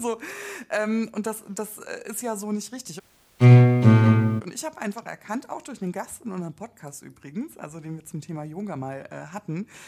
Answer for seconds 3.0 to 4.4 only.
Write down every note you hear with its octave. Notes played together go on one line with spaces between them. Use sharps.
B2
A2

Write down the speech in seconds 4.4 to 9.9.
Und ich habe einfach erkannt, auch durch den Gast in unserem Podcast übrigens, also den wir zum Thema Yoga mal äh, hatten,